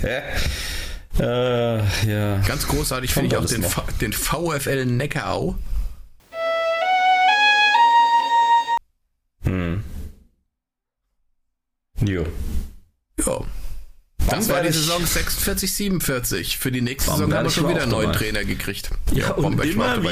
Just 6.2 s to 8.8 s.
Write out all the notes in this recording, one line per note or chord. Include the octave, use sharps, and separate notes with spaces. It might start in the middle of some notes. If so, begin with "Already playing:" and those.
E5
F#5
G#5
A#5
A#5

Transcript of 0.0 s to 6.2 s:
äh, ja. Ganz großartig finde ich auch den, den VfL Neckarau.